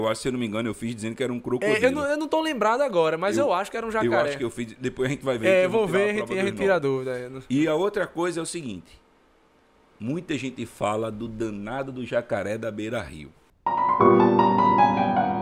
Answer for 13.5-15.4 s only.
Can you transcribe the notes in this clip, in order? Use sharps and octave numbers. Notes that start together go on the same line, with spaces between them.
A#5
B5
C6
A#2 G3 B3 C#6
A5
A#5
B5
G#5
G5
F#5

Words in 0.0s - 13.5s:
Eu acho, se eu não me engano, eu fiz dizendo que era um crocodilo. É, eu, não, eu não tô lembrado agora, mas eu, Eu- acho que era um Eu jacaré. acho que eu fiz. Depois a gente vai ver. É, eu vou ver, a gente, a gente tira a dúvida. é, E a outra coisa é o seguinte: muita gente fala do danado do jacaré da Beira Rio.